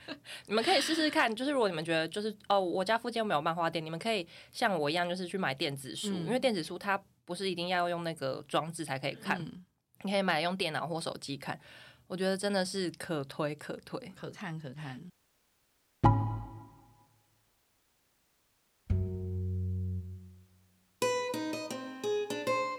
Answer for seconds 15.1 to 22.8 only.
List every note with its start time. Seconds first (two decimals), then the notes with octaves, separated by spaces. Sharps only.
16.04 G1 A2 C#4 B5
18.90 F#2
21.02 B4
21.34 D#4
21.53 D#5
21.70 C4
22.03 G#4
22.30 D4
22.47 C5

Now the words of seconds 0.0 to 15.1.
你们可以试试看。就是如果你们觉得就是哦，我家附近没有漫画店，你们可以像我一样，就是去买电子书，因为电子书它。不是一定要用那个装置才可以看，你可以买用电脑或手机看。我觉得真的是可推可推，可看可看。